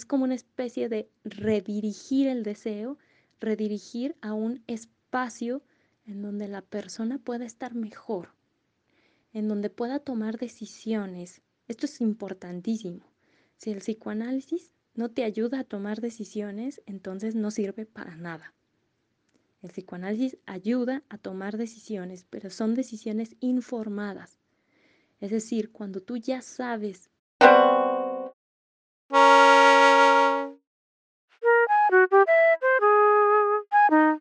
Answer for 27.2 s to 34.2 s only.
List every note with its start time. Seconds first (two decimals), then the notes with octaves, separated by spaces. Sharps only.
27.41 G3 B3 C4 F#4
29.13 C#4 A#4
31.43 A#4
31.68 G#5
31.91 F#4
32.11 G4
32.27 E5
32.62 C5
32.81 G#4
33.72 G#5
33.90 D#4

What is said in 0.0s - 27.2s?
como una especie de redirigir el deseo, redirigir a un espacio espacio en donde la persona pueda estar mejor, en donde pueda tomar decisiones. Esto es importantísimo. Si el psicoanálisis no te ayuda a tomar decisiones, entonces no sirve para nada. El psicoanálisis ayuda a tomar decisiones, pero son decisiones informadas. Es decir, cuando tú ya sabes